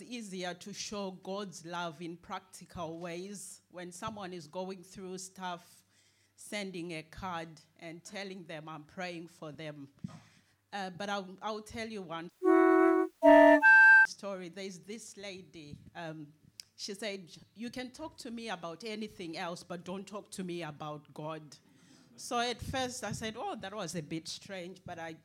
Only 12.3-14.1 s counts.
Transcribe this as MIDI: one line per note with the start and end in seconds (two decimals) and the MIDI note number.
12.43 13.01 64
12.43 13.01 66
13.23 13.54 62
13.23 13.54 75
13.23 13.54 76
13.23 13.54 82
13.62 14.02 81
13.62 14.02 91